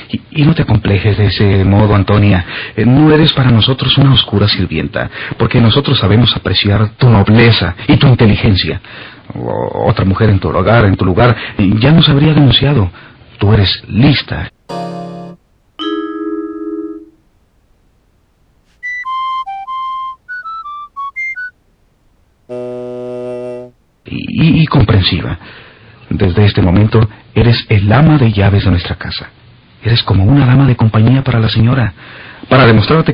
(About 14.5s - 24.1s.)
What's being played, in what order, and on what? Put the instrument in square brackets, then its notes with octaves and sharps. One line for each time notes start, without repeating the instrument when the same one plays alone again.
[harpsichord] C#3 F3 A#3 C4 D4 D#4
[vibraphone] D#4 E4 G#4
[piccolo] B6
C6
G5
C6
F#6
E6
D6
C#6
C7
F#6
[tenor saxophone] B2